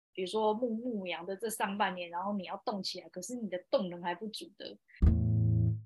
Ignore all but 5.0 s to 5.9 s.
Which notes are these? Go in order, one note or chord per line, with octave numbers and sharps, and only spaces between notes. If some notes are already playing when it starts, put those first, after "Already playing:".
E2 A2